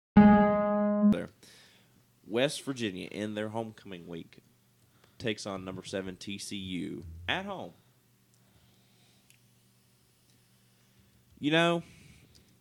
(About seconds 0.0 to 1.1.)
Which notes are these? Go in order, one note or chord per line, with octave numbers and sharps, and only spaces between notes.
G#3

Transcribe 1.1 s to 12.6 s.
there. West Virginia in their homecoming week takes on number seven TCU at home. You know,